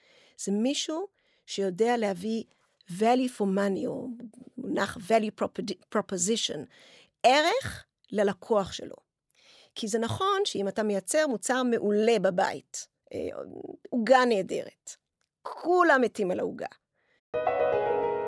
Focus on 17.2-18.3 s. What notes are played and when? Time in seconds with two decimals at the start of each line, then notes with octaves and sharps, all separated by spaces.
17.34 B4 D#5
17.46 C#5 E5
17.59 B4 D#5
17.72 G#4 B4
17.86 A#4
18.03 A#4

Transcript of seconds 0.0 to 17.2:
זה מישהו שיודע להביא value for money, המונח value proposition, ערך ללקוח שלו. כי זה נכון שאם אתה מייצר מוצר מעולה בבית, אה, עוגה נהדרת. כולם מתים על העוגה.